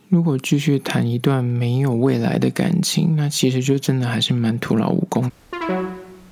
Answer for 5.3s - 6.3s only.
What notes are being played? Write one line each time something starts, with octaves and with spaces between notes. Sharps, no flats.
F4
E4
F#3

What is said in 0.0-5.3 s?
如果继续谈一段没有未来的感情，那其实就真的还是蛮徒劳无功。